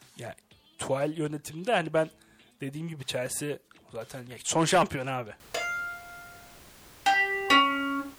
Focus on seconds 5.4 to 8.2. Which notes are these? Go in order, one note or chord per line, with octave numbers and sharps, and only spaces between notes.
F5
G4
C#4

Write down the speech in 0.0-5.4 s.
Yani Tuval yönetiminde hani ben dediğim gibi Chelsea zaten son şampiyon abi.